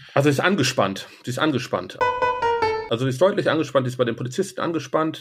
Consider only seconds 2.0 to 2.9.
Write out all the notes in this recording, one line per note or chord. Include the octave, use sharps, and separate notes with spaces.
B4
B4
A#4
A4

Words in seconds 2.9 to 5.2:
Also die ist deutlich angespannt. Die ist bei den Polizisten angespannt.